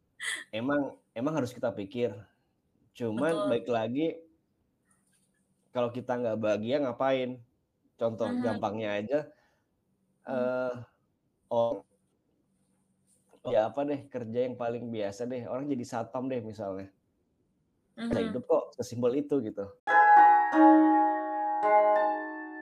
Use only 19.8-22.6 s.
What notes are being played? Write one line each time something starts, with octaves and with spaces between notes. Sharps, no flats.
A4 B4 E5 G#5
F#4 A#5
C#4 D#4
G#3
A5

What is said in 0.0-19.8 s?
Emang emang harus kita pikir. Cuman Betul. baik lagi kalau kita nggak bahagia ngapain? Contoh uh-huh. gampangnya aja uh, oh ya apa deh kerja yang paling biasa deh orang jadi satpam deh misalnya. Uh-huh. Nah, hidup kok sesimpel itu gitu.